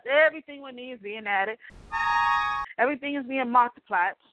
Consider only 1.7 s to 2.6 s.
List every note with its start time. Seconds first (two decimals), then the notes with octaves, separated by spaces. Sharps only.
1.93 G#5 A#5 C#6 D#6